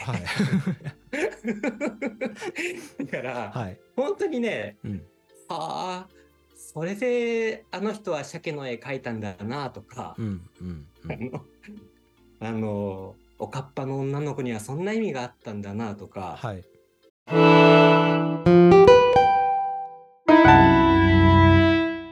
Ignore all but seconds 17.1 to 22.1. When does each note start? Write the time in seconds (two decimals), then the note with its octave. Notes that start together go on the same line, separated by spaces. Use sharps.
17.31 E3 D4 E4 A4
18.46 F3
18.71 G4
18.88 B4
19.16 G5
20.28 D#4 E4
20.45 C2 F#2 F#5 A5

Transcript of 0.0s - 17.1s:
はいだから、はい、本当にね、うん。ああ、それであの人は鮭の絵描いたんだなとかう、んうんうん。あの、あの、おかっぱの女の子にはそんな意味があったんだなとか、はい。